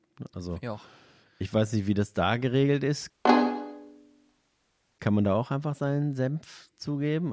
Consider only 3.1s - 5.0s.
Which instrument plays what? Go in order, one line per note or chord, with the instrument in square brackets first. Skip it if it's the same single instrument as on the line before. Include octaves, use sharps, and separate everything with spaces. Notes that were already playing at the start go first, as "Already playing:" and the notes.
[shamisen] B3 D4 G#4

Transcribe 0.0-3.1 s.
Also Ja. Ich weiß nicht, wie das da geregelt ist.